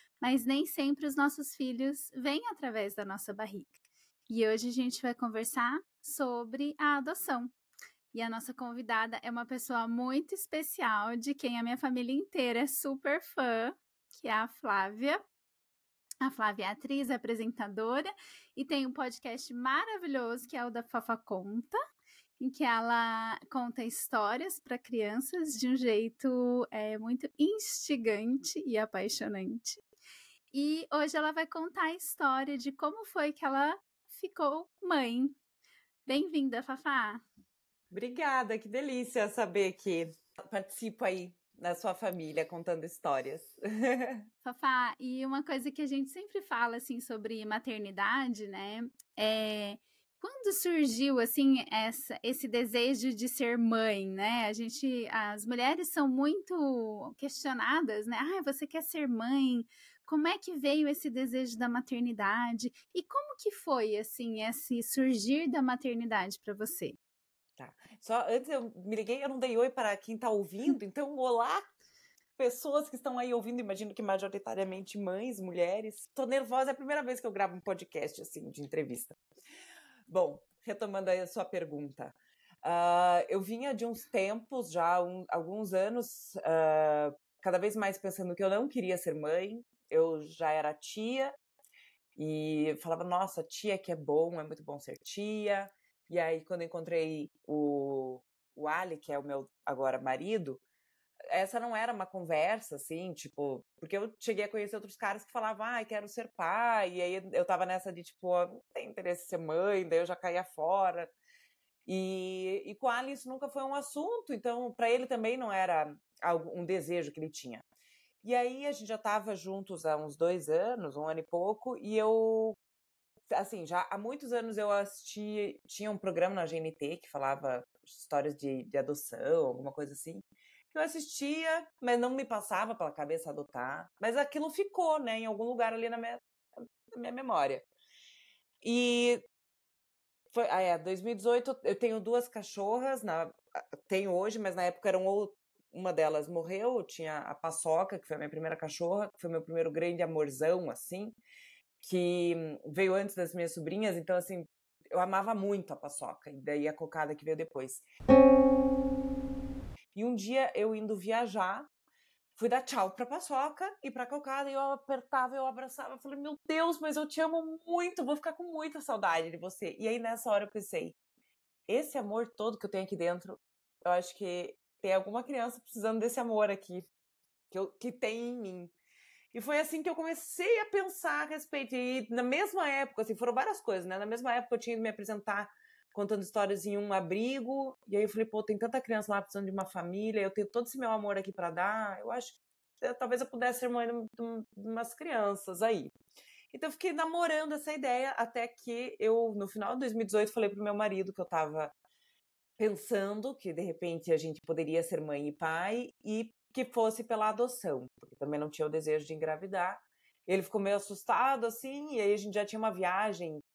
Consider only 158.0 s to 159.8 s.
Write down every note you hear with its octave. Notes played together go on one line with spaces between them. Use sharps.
C4 C#4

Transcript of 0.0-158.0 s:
mas nem sempre os nossos filhos vêm através da nossa barriga. E hoje a gente vai conversar sobre a adoção. E a nossa convidada é uma pessoa muito especial, de quem a minha família inteira é super fã, que é a Flávia. A Flávia é atriz, apresentadora e tem um podcast maravilhoso que é o da Fafa Conta em que ela conta histórias para crianças de um jeito é, muito instigante e apaixonante. E hoje ela vai contar a história de como foi que ela ficou mãe. Bem-vinda, Fafá! Obrigada, que delícia saber que participo aí na sua família contando histórias. Fafá, e uma coisa que a gente sempre fala assim sobre maternidade, né? É quando surgiu assim essa, esse desejo de ser mãe, né? A gente, as mulheres são muito questionadas, né? Ah, você quer ser mãe? Como é que veio esse desejo da maternidade? E como que foi assim esse surgir da maternidade para você? Tá. Só antes eu me liguei, eu não dei oi para quem está ouvindo, então olá pessoas que estão aí ouvindo, imagino que majoritariamente mães, mulheres. Tô nervosa, é a primeira vez que eu gravo um podcast assim de entrevista. Bom, retomando aí a sua pergunta. Uh, eu vinha de uns tempos, já um, alguns anos, uh, cada vez mais pensando que eu não queria ser mãe. Eu já era tia e falava, nossa, tia que é bom, é muito bom ser tia. E aí, quando encontrei o, o Ali, que é o meu agora marido, essa não era uma conversa, assim, tipo, porque eu cheguei a conhecer outros caras que falavam, ah, quero ser pai, e aí eu tava nessa de, tipo, não tem interesse em ser mãe, daí eu já caía fora. E, e com a Ali isso nunca foi um assunto, então para ele também não era um desejo que ele tinha. E aí a gente já estava juntos há uns dois anos, um ano e pouco, e eu, assim, já há muitos anos eu assisti, tinha um programa na GNT que falava histórias de, de adoção, alguma coisa assim, eu assistia, mas não me passava pela cabeça adotar. Mas aquilo ficou, né, em algum lugar ali na minha, na minha memória. E foi, ah, é, 2018 eu tenho duas cachorras, na, tenho hoje, mas na época eram uma delas morreu, eu tinha a Paçoca, que foi a minha primeira cachorra, que foi meu primeiro grande amorzão, assim, que veio antes das minhas sobrinhas, então, assim, eu amava muito a Paçoca, e daí a cocada que veio depois.